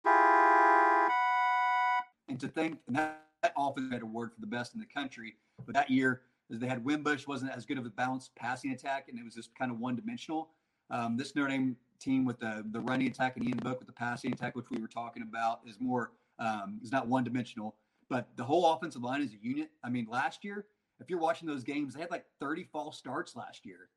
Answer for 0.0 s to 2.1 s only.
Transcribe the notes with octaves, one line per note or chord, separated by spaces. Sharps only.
E4 F4 G4 G#4
F#5 B5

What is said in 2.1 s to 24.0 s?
And to think and that, that offense had a word for the best in the country, but that year as they had Wimbush wasn't as good of a balanced passing attack, and it was just kind of one dimensional. Um, this Notre Dame team with the the running attack and Ian Book with the passing attack, which we were talking about, is more um, is not one dimensional. But the whole offensive line is a unit. I mean, last year, if you're watching those games, they had like 30 false starts last year.